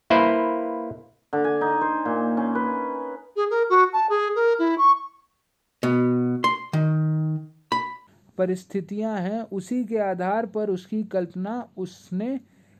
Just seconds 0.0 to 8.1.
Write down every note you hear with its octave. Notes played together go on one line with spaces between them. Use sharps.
A#3 E4 B4 C5
D3
G#5
D#4
C5
A#2
C#4
B4
G#4
A#4
F#4
A5
G#4
A#4
E4
C#6
B2
C6
D#3
B5